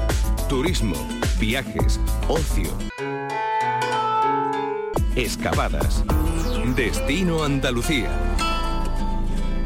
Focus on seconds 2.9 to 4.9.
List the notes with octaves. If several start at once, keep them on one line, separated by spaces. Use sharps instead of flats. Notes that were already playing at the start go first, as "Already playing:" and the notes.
Already playing: B4
C#3
A3
B2
B4
F#3 A4
C#3
G#3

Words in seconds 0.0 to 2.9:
Turismo, viajes, ocio,